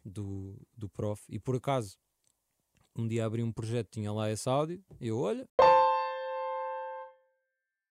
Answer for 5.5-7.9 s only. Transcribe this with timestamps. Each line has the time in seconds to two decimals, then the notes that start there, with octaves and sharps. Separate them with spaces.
5.59 C5 A5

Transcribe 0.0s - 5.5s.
do, do prof? E por acaso um dia abri um projeto, tinha lá esse áudio e eu, olha,